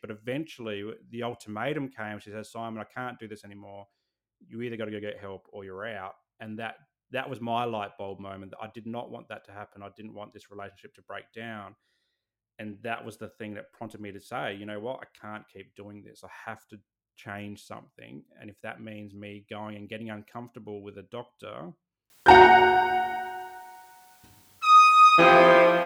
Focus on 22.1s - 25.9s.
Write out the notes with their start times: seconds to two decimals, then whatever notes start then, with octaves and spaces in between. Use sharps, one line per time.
22.26 F#5 A#5 G6
24.63 D#6
25.18 F3 E4 G4